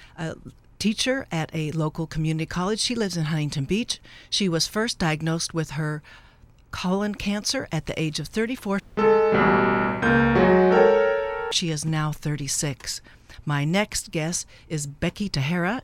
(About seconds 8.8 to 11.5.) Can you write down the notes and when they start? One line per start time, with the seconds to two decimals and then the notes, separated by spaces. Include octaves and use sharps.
8.97 G#3 A4
9.32 A1 B2 G3
10.02 C#2 A#3 G6
10.35 F#3 G#3 F#4
10.71 A4 A#4 C#5 G5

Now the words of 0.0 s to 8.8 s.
uh, teacher at a local community college. She lives in Huntington Beach. She was first diagnosed with her colon cancer at the age of 34.